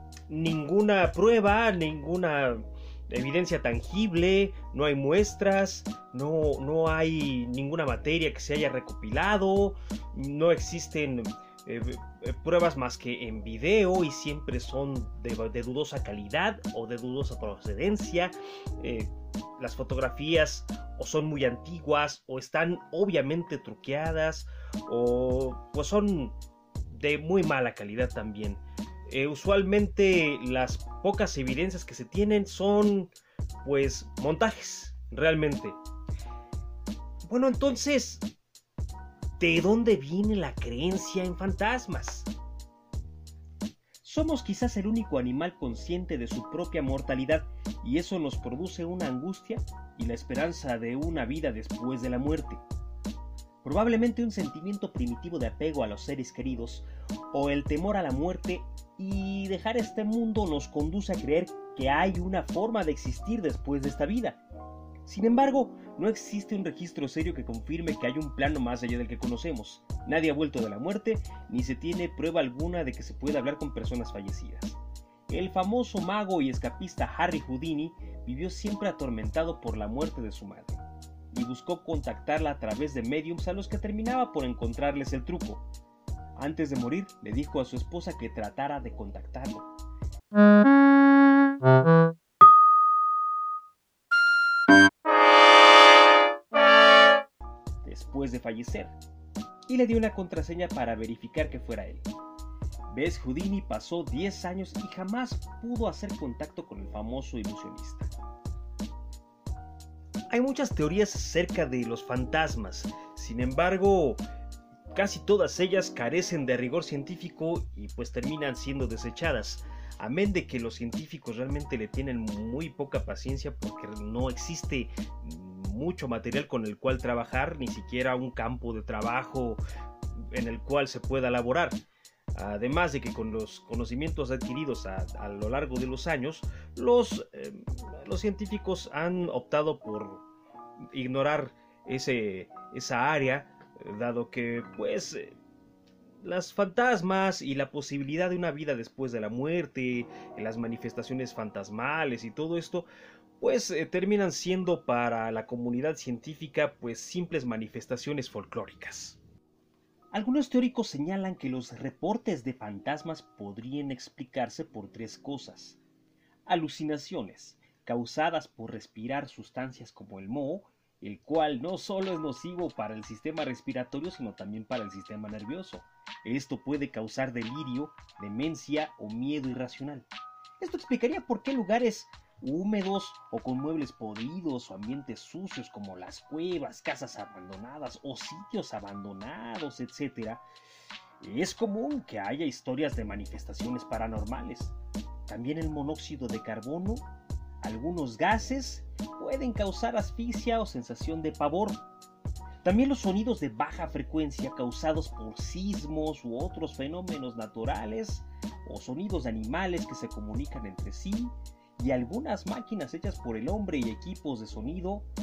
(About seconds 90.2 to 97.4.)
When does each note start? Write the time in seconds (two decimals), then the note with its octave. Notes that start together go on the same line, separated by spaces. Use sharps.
90.34 G#3
90.64 C#4
91.62 C3
91.83 E3
92.41 D#6
94.11 F6
94.68 G2 G6
95.08 D4 D#4 F4 G#4 C5 D5
96.55 A3 C#4 D5